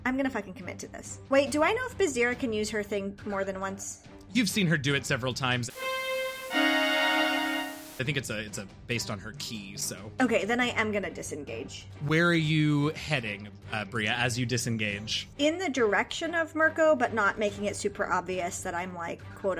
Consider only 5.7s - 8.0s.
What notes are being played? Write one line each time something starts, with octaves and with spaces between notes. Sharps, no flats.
C5
C#4 D#4 F5 F#5 A#5